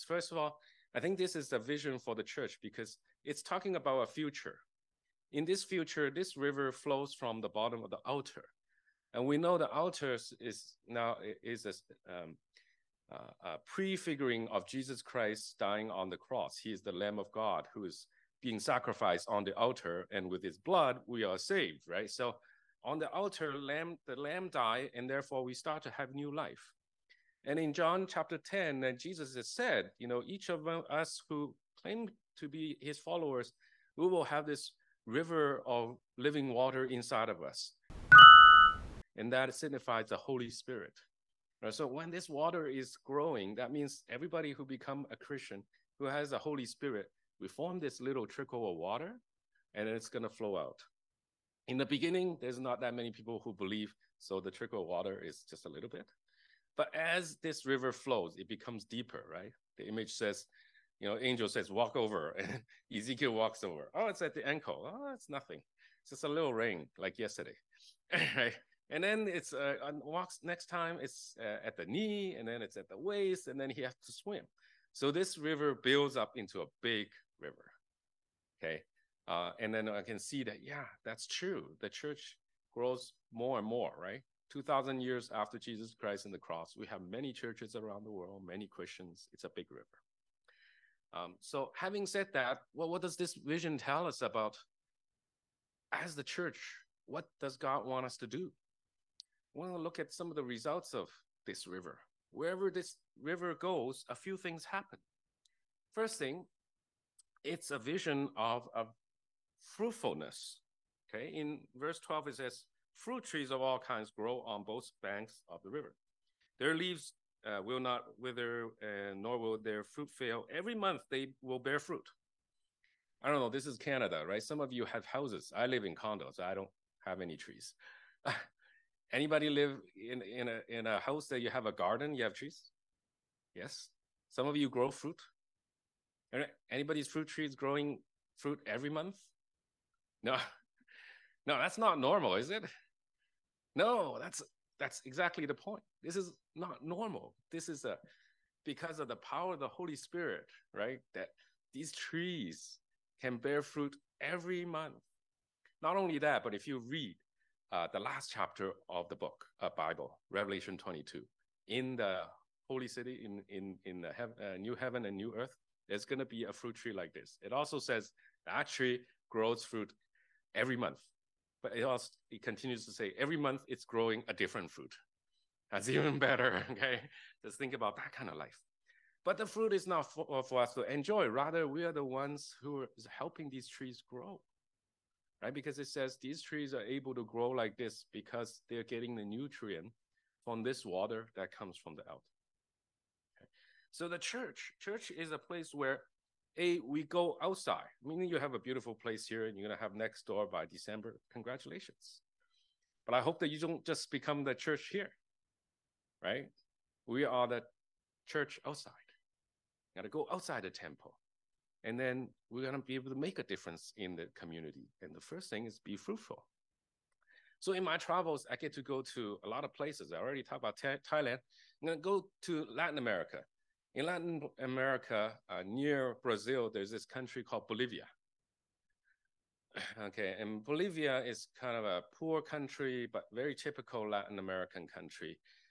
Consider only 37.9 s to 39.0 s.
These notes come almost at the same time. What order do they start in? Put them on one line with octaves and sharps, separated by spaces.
F#6 D#6 F#7 E6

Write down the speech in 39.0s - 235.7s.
and that signifies the Holy Spirit. Right? So when this water is growing, that means everybody who become a Christian who has the Holy Spirit, we form this little trickle of water, and it's going to flow out. In the beginning, there's not that many people who believe, so the trickle of water is just a little bit. But as this river flows, it becomes deeper, right? The image says, you know, angel says, walk over, and Ezekiel walks over. Oh, it's at the ankle. Oh, it's nothing. It's just a little rain like yesterday? And then it's uh, walks next time it's uh, at the knee, and then it's at the waist, and then he has to swim. So this river builds up into a big river. Okay, uh, and then I can see that yeah, that's true. The church grows more and more, right? 2,000 years after Jesus Christ and the cross, we have many churches around the world, many Christians. It's a big river. Um, so, having said that, well, what does this vision tell us about as the church? What does God want us to do? We want look at some of the results of this river. Wherever this river goes, a few things happen. First thing, it's a vision of, of fruitfulness. Okay, in verse 12, it says, Fruit trees of all kinds grow on both banks of the river. Their leaves uh, will not wither, uh, nor will their fruit fail. Every month they will bear fruit. I don't know, this is Canada, right? Some of you have houses. I live in condos. I don't have any trees. Anybody live in, in, a, in a house that you have a garden, you have trees? Yes. Some of you grow fruit. Anybody's fruit trees growing fruit every month? No, no, that's not normal, is it? No, that's that's exactly the point. This is not normal. This is a because of the power of the Holy Spirit, right? That these trees can bear fruit every month. Not only that, but if you read uh, the last chapter of the book, uh, Bible, Revelation 22, in the holy city, in in in the uh, new heaven and new earth, there's going to be a fruit tree like this. It also says that tree grows fruit every month, but it also it continues to say every month it's growing a different fruit. That's even better. Okay, just think about that kind of life. But the fruit is not for, uh, for us to enjoy. Rather, we are the ones who are helping these trees grow right? Because it says these trees are able to grow like this because they're getting the nutrient from this water that comes from the out. Okay. So the church, church is a place where a we go outside. Meaning you have a beautiful place here and you're gonna have next door by December. Congratulations. But I hope that you don't just become the church here, right? We are the church outside. You gotta go outside the temple and then we're going to be able to make a difference in the community. And the first thing is be fruitful. So in my travels, I get to go to a lot of places. I already talked about Thailand. I'm going to go to Latin America. In Latin America, uh, near Brazil, there's this country called Bolivia. Okay, and Bolivia is kind of a poor country, but very typical Latin American country.